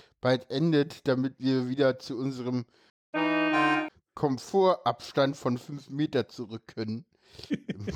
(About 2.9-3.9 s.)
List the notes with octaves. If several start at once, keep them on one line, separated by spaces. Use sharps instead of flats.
E3 D#4
D3 F4 G5